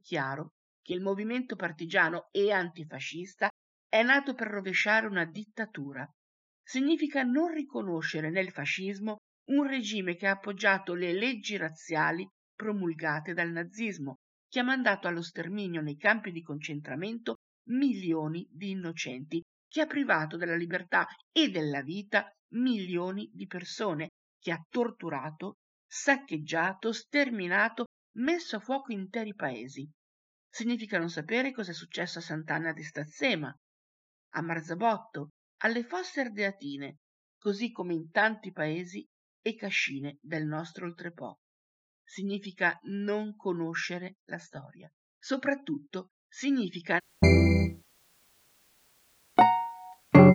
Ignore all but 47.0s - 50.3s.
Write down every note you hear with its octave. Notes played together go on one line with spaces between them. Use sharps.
F2 E3 G3 C7 D7
F#5 A#5
F#2 C#3 F#3 D4 C7